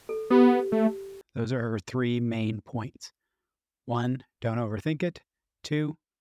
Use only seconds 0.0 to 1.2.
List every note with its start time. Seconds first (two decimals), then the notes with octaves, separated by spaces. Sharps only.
0.09 A4
0.30 B3 G4
0.72 A3